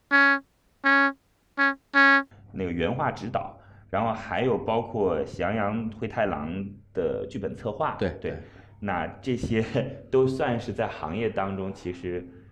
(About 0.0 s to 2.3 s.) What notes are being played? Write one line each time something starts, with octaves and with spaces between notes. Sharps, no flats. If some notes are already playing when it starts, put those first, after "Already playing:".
C#4
C#4
C#4
C#4